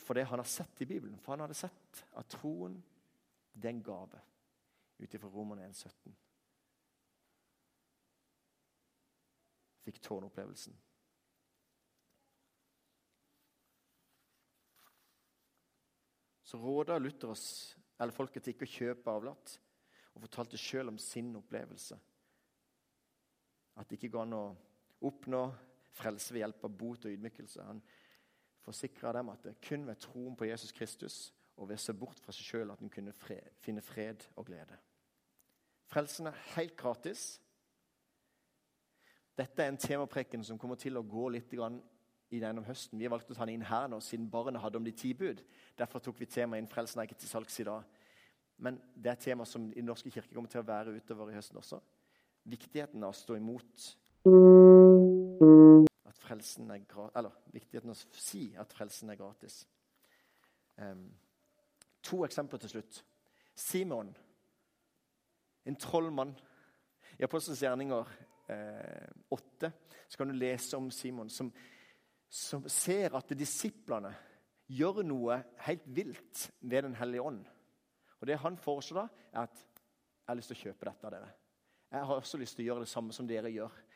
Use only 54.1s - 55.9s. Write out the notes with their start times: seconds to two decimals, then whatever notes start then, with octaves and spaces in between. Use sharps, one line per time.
54.26 F#3
55.41 D#3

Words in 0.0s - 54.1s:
for det han har sett i Bibelen. For han hadde sett at troen det er en gave, ut ifra Romerne 1,17. Fikk tårnopplevelsen. Så råda Luther oss, eller folket til ikke å kjøpe avlat, og fortalte sjøl om sin opplevelse. At det ikke går an å oppnå frelse ved hjelp av bot og ydmykelse. Han forsikra dem at det kun ved troen på Jesus Kristus og ved å se bort fra seg sjøl at en kunne fred, finne fred og glede. Frelsen er helt gratis. Dette er en temapreken som kommer til å gå litt gjennom høsten. Vi har valgt å ta den inn her nå, siden barnet hadde om de ti bud. Derfor tok vi temaet inn 'Frelsen er ikke til salgs' i dag. Men det er et tema som Den norske kirke kommer til å være utover i høsten også viktigheten av å stå imot